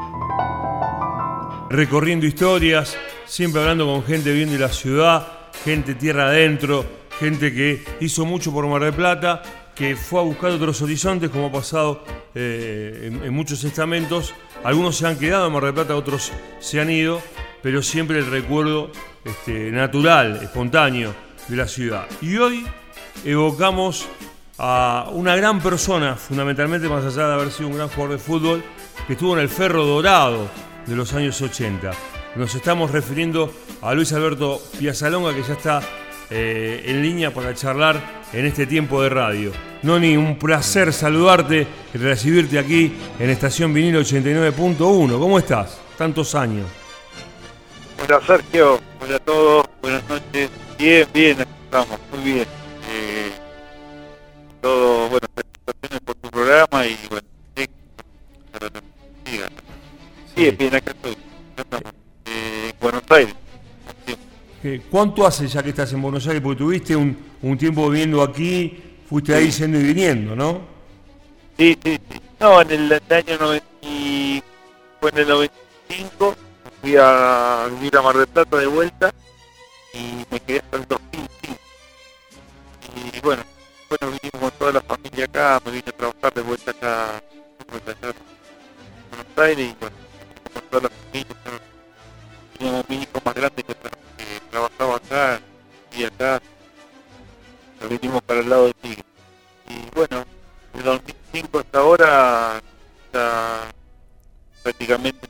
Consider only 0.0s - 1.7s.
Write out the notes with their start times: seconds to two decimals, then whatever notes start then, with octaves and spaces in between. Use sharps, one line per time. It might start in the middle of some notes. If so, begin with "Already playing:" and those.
Already playing: E2 A5 C6
0.13 E1 B5
0.21 C6
0.30 G5 B5
0.39 E1 F#5 A5
0.63 D3 E5 G5
0.82 F#5 A5
0.89 E2
1.01 B5 D6
1.13 E1
1.19 C6 E6
1.38 B2